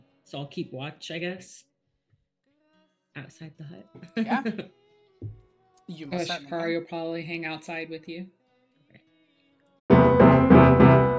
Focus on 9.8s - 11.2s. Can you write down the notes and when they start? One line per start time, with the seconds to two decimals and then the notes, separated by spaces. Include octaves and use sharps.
9.90 F#1 E2 C3 B3
10.20 F#1 E2 C3 C4
10.50 F#1 E2 C3 B3
10.79 C2 C3 E3 B3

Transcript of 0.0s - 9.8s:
So I'll keep watch, I guess. Outside the hut. Yeah. You Uh, most certainly Shikari will probably hang outside with you.